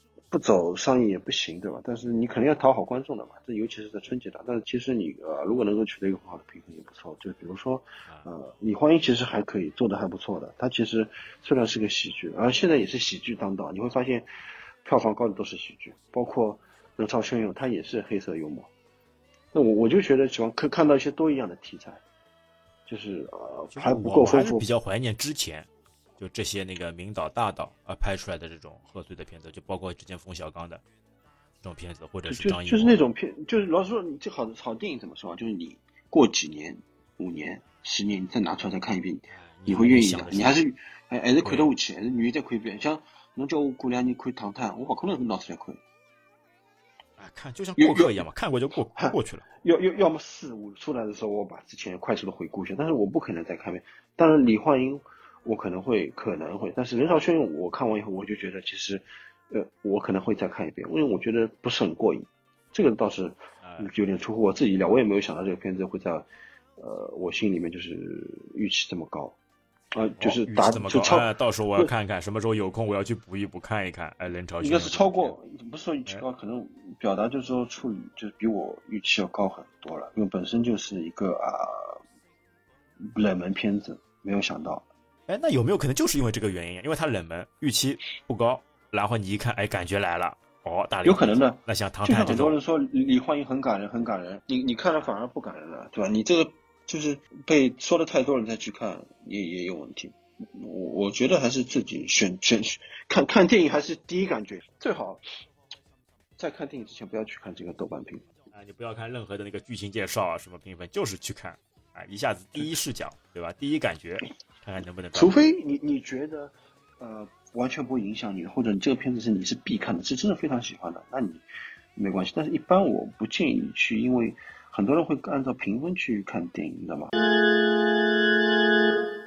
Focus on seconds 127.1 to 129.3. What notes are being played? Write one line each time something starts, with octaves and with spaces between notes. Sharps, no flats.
A3 F4 G#4 F#6 G#6 A6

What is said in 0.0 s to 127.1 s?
不走商业也不行，对吧？但是你肯定要讨好观众的嘛。这尤其是在春节档。但是其实你呃如果能够取得一个很好的平衡也不错。就比如说呃李焕英其实还可以做的还不错的。他其实虽然是个喜剧，而现在也是喜剧当道。你会发现票房高的都是喜剧，包括。人潮汹涌，它也是黑色幽默。那我我就觉得喜欢看看到一些多一样的题材，就是呃还不够丰富。比较怀念之前就这些那个名导大导啊拍出来的这种贺岁的片子，就包括之前冯小刚的这种片子，或者是张艺就是那种片，就是老实说，你这好的好电影怎么说啊？就是你过几年、五年、十年，你再拿出来再看一遍，你会愿意的。你还是还还是看得下去，还是愿意再看一遍。像侬叫我过两年看《唐探》，我不可能拿出来看。看就像过客一样嘛，看过就过 过去了。要要要么四五出来的时候，我把之前快速的回顾一下，但是我不可能再看遍。但是，李焕英我可能会可能会，但是人潮汹涌我看完以后，我就觉得其实，呃，我可能会再看一遍，因为我觉得不是很过瘾。这个倒是有点出乎我自己意料，我也没有想到这个片子会在呃我心里面就是预期这么高。啊，就是打就超，到时候我要看看什么时候有空，我要去补一补看一看。哎，人潮应该是超过，不是说预期高，可能表达就是说处理就是比我预期要高很多了，因为本身就是一个啊冷门片子，没有想到。哎，那有没有可能就是因为这个原因？因为它冷门，预期不高，然后你一看，哎，感觉来了，哦，大有可能的。那像唐探很多人说李焕英很感人，很感人，你你看了反而不感人了，对吧？你这个。就是被说的太多人再去看也也有问题，我我觉得还是自己选选看看电影还是第一感觉最好，在看电影之前不要去看这个豆瓣评分啊，你不要看任何的那个剧情介绍啊什么评分，就是去看啊一下子第一视角对吧？第一感觉看看能不能。除非你你觉得呃完全不会影响你，或者你这个片子是你是必看的，是真的非常喜欢的，那你没关系。但是一般我不建议去，因为。很多人会按照评分去看电影，你知道吗？